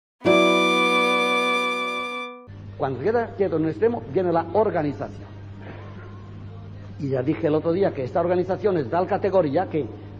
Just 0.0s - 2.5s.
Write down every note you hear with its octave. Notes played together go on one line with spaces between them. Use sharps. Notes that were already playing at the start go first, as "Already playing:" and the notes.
F#3 B3 E4 D5 D6